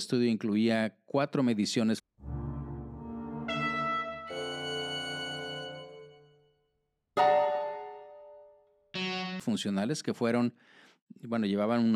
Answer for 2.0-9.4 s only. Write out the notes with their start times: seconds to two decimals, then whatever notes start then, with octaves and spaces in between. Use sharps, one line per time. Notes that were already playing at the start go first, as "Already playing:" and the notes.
2.20 C#2 A#2 D3
2.90 D#2 D3 A#3
3.48 E5
4.30 F2 D3 F#6 C#7
7.17 G#4 D5 F#5 A5 A#5
8.95 F#3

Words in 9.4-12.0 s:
funcionales que fueron, bueno, llevaban un